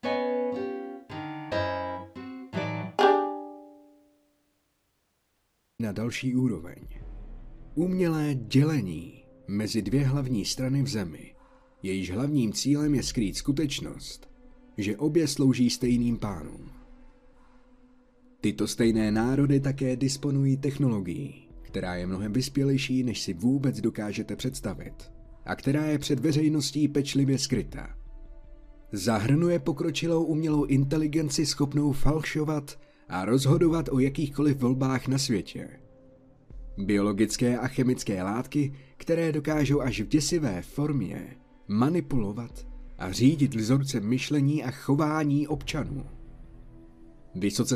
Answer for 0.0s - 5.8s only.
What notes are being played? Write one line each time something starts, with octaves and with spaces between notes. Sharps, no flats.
B3 C#4 B4 C#5 D#5 G#5
C#4 F4 G4
D3 D#3
F#2 C#4 E4 A#4 C5 D#5
C4 F#4
A2 E3 F#3 D#4 F#4 D5
D4 G4 G#4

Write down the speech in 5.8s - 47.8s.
na další úroveň. Umělé dělení mezi dvě hlavní strany v zemi, jejíž hlavním cílem je skrýt skutečnost, že obě slouží stejným pánům. Tyto stejné národy také disponují technologií, která je mnohem vyspělejší, než si vůbec dokážete představit, a která je před veřejností pečlivě skryta. Zahrnuje pokročilou umělou inteligenci schopnou falšovat a rozhodovat o jakýchkoliv volbách na světě. Biologické a chemické látky, které dokážou až v děsivé formě manipulovat a řídit vzorce myšlení a chování občanů. Vysoce